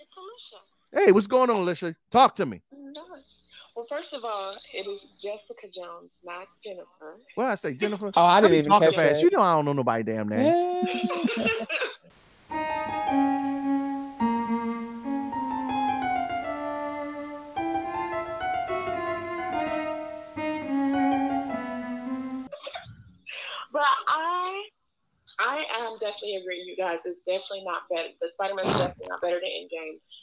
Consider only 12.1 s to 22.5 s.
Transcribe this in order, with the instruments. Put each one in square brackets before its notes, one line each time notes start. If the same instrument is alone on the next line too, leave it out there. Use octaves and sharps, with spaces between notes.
[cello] D#4 [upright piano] A#5
[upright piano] A5
G#5
[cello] C#4 [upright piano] G5
[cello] C#4
[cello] A#3 [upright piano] A#5
[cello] A#3
C#4
[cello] C4 [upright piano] A#5
[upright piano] A5
G#5
G5
F#5
F5
F5
[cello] D4 [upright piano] E5
[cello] E4 [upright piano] G5
[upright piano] G5
[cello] F4
[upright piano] A5
E5
E5
F#5
F5
[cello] F#4 [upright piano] E5
[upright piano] F5
[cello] F4
[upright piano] E5
[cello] F4
[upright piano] F#5
[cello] D#4 [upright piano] F5
[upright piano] E5
[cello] D#4
C#4
[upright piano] F#5
G5
F5
[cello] B3 [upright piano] E5
[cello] C4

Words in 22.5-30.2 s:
But I, I am definitely agreeing with you guys. It's definitely not better. The Spider-Man is definitely not better than Endgame.